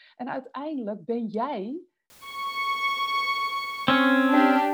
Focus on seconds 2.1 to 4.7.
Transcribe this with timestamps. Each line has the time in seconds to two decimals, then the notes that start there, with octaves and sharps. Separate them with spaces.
2.26 C#6 C#7
3.88 C4 C#4
4.31 D4 G4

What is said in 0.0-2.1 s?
En uiteindelijk ben jij